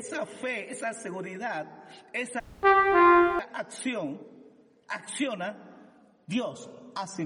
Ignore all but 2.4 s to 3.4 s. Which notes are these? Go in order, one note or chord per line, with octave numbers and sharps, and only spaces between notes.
G4
F4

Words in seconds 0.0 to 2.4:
esa fe, esa seguridad, esa